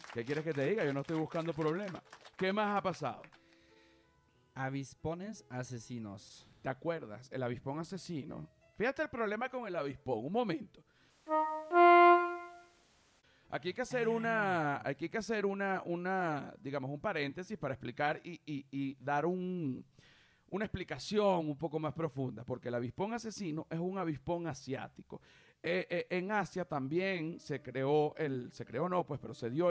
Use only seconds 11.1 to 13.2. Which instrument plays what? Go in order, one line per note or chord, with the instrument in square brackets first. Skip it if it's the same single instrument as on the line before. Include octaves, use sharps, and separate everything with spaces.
[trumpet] D#4
F4